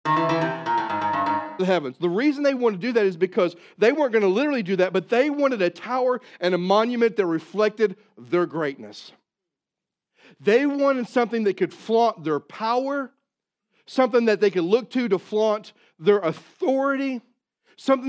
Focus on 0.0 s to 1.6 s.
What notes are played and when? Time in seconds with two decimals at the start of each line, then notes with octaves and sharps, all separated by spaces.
0.05 D#3
0.16 E3
0.29 E3
0.41 C3
0.66 A#2
0.78 A2
0.90 G#2
1.01 G#2
1.13 G2
1.26 G#2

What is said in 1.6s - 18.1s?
the heavens? The reason they want to do that is because they weren't going to literally do that, but they wanted a tower and a monument that reflected their greatness. They wanted something that could flaunt their power, something that they could look to to flaunt their authority, something